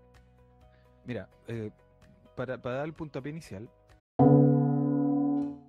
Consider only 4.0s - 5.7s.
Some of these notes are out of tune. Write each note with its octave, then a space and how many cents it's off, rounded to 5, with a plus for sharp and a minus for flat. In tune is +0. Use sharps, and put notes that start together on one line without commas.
D3 -45 B3 +0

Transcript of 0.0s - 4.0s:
Mira, eh, para, dar el puntapié inicial,